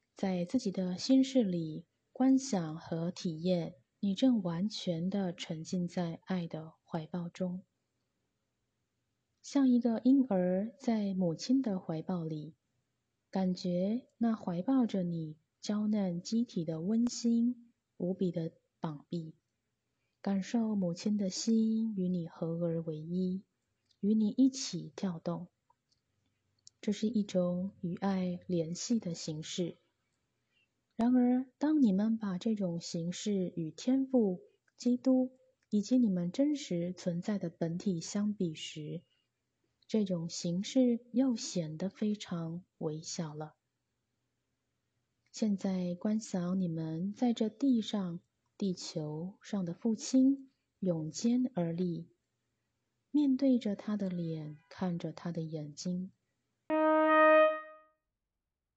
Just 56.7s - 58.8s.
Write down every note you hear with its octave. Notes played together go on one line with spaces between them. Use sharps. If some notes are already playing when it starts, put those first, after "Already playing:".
Already playing: D#4
D#5